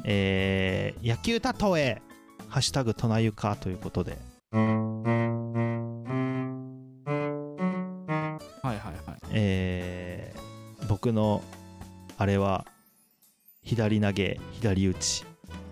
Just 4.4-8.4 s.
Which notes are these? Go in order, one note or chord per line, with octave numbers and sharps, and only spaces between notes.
A2
A#2
A#2
C3
D3
F#3
D#3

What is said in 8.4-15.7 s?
はいはいはい。えー僕のあれは左投げ左打ち。